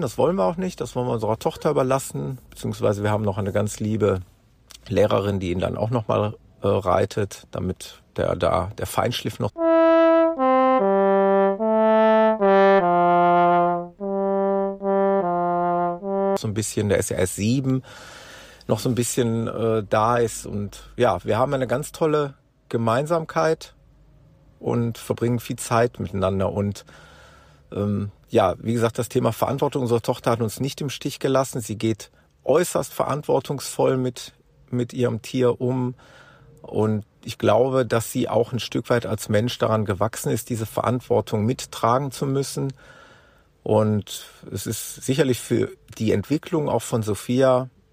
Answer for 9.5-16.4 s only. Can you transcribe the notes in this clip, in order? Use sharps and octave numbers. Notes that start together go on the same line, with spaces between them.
E4
C4
G3
A3
G3
F3
G3
G3
F3
G3